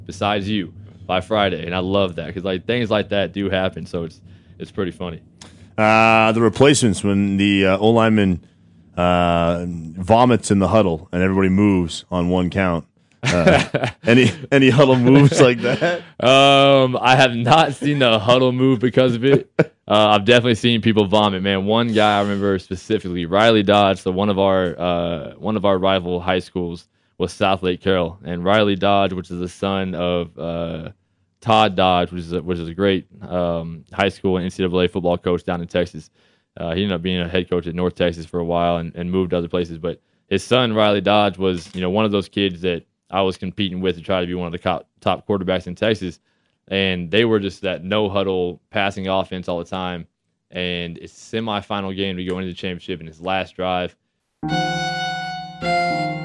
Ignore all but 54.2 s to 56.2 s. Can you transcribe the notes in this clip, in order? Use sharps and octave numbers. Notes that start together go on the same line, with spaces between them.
D#3
F3 F#5
F3 F5
D#3